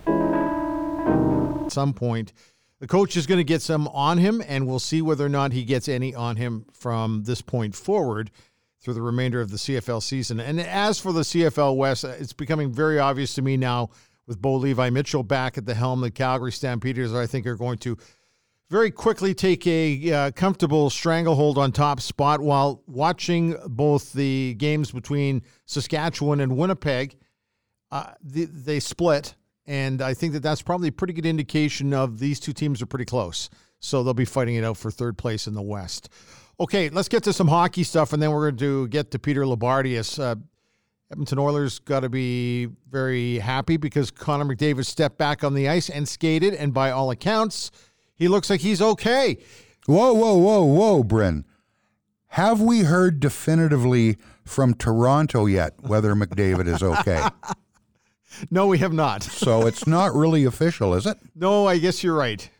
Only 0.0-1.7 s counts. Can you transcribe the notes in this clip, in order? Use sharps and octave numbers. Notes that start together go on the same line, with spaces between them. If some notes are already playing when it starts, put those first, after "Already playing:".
E3 G#3 C#4 E4 F4
D#4
D4 E4
E4
E2 C3 D#3 G3 D#4 F4
D4 E4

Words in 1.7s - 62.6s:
some point, the coach is going to get some on him, and we'll see whether or not he gets any on him from this point forward through the remainder of the CFL season. And as for the CFL West, uh, it's becoming very obvious to me now with Bo Levi Mitchell back at the helm, the Calgary Stampeders, I think, are going to very quickly take a uh, comfortable stranglehold on top spot while watching both the games between Saskatchewan and Winnipeg. Uh, the, they split, and I think that that's probably a pretty good indication of these two teams are pretty close. So they'll be fighting it out for third place in the West. Okay, let's get to some hockey stuff, and then we're going to get to Peter Loubardias. Uh, Edmonton Oilers got to be very happy because Connor McDavid stepped back on the ice and skated, and by all accounts, he looks like he's okay. Whoa, whoa, whoa, whoa, Bryn. Have we heard definitively from Toronto yet whether McDavid is okay? no, we have not. so it's not really official, is it? No, I guess you're right.